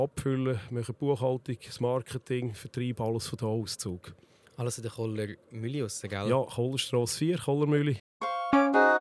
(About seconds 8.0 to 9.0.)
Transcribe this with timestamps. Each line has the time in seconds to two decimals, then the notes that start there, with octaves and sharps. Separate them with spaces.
8.22 C5 F5 C#6
8.53 C#4 C#5 D6
8.74 D#4 F#4 G#4 C5